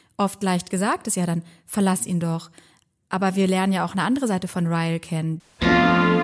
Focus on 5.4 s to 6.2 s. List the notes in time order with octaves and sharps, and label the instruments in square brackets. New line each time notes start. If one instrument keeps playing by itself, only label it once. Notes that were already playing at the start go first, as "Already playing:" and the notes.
[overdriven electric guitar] F2 [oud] F3 A3 D4 [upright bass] B3 [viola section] F4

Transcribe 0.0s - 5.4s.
oft leicht gesagt, ist ja dann, verlass ihn doch. Aber wir lernen ja auch eine andere Seite von Ryle kennen.